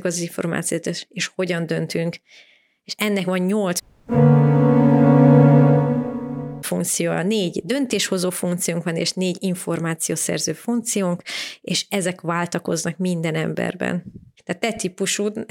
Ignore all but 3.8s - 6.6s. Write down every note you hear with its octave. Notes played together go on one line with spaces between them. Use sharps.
D3 A#3 B3 C#4